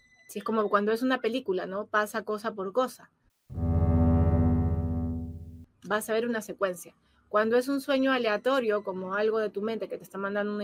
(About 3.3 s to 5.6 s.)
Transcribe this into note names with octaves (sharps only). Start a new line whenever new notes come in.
G1 E2